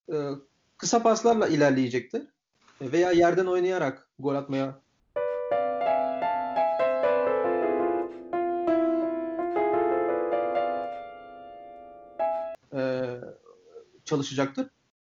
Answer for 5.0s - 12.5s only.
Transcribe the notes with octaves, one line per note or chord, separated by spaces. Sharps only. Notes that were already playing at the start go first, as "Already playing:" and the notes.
B4 D5
D5 F5
F5
E5 G#5
F5 A5
E5 G#5
C5 E5
B4 D5
A4 C5
F4 A4
E4 G#4
F4
F4
E4
E4
F4
E4 G#4
F4 A4
A4 C5
B4 D5
D5 F5
D5 F5
E5 G#5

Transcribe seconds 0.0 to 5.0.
e, kısa paslarla ilerleyecektir. Veya yerden oynayarak gol atmaya